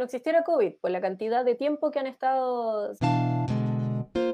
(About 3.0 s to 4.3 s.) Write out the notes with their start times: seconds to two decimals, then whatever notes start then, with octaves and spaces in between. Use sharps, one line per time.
3.01 B2 E3 D4 F5 A5
3.48 B2 D3 G#3
4.15 A#3 F4 C5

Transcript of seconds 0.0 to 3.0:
existiera COVID, por la cantidad de tiempo que han estado